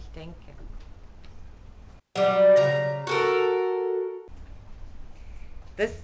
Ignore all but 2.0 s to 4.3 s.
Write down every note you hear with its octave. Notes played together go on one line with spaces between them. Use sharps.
F#3 G3
C#3 A#5
F#4 A4 A#4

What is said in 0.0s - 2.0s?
ich denke.